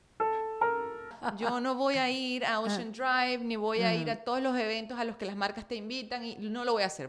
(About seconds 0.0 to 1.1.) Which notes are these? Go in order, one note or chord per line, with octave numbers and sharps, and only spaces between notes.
A4
A#4